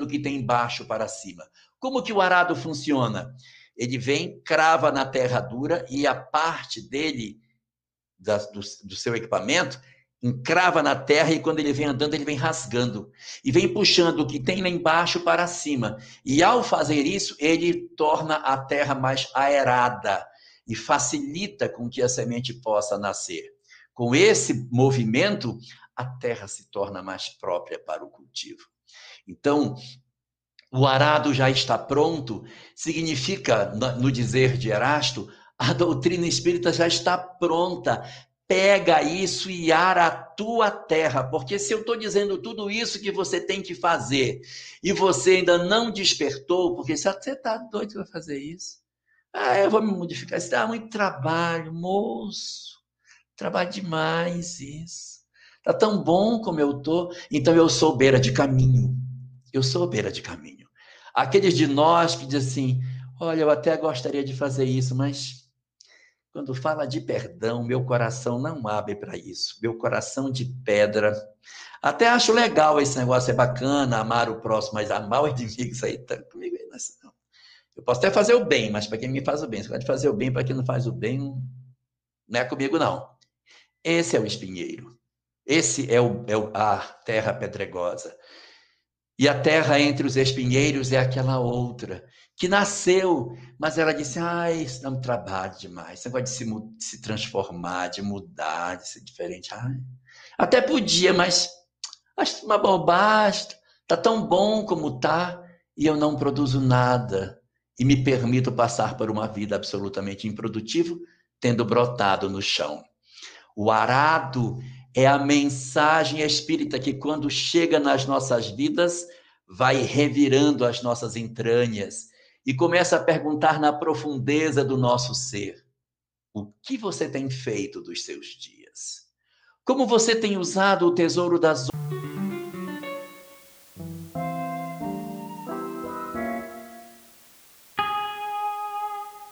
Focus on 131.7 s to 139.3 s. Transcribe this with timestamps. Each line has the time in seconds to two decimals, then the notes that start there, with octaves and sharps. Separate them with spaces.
131.73 D3
131.91 F#4
132.04 D3
132.17 G3
132.31 F4
132.54 F#3
132.68 D4
132.83 C#5
133.76 F#2 E3
134.15 E3 C4 C5 E5 F5
134.81 G3 A3 D4 G4 A#5
135.47 B3 E4 G4 C5 E6
135.84 B4 D#5
136.14 A#3 C#4 F4 E5 F5
137.79 G#4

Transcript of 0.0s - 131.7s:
o que tem embaixo para cima. Como que o arado funciona? Ele vem, crava na terra dura e a parte dele, da, do, do seu equipamento, encrava na terra e quando ele vem andando, ele vem rasgando e vem puxando o que tem lá embaixo para cima. E ao fazer isso, ele torna a terra mais aerada e facilita com que a semente possa nascer. Com esse movimento, a terra se torna mais própria para o cultivo. Então, o arado já está pronto, significa, no dizer de Erasto, a doutrina espírita já está pronta, pega isso e ara a tua terra, porque se eu estou dizendo tudo isso que você tem que fazer e você ainda não despertou, porque você está doido para fazer isso, ah, eu vou me modificar. Isso dá muito trabalho, moço. Trabalho demais isso. Tá tão bom como eu tô, então eu sou beira de caminho. Eu sou beira de caminho. Aqueles de nós que dizem assim: olha, eu até gostaria de fazer isso, mas quando fala de perdão, meu coração não abre para isso. Meu coração de pedra. Até acho legal esse negócio, é bacana, amar o próximo, mas amar o inimigo, isso aí tá comigo aí, não. Eu posso até fazer o bem, mas para quem me faz o bem. Se pode fazer o bem para quem não faz o bem, não é comigo, não. Esse é o espinheiro. Esse é, o, é a terra pedregosa. E a terra entre os espinheiros é aquela outra, que nasceu, mas ela disse: ai, isso dá um trabalho demais. Esse negócio de se, de se transformar, de mudar, de ser diferente. Ai, até podia, mas acho uma bobagem. Tá tão bom como tá, e eu não produzo nada. E me permito passar por uma vida absolutamente improdutiva, tendo brotado no chão. O arado é a mensagem espírita que, quando chega nas nossas vidas, vai revirando as nossas entranhas e começa a perguntar na profundeza do nosso ser: o que você tem feito dos seus dias? Como você tem usado o tesouro das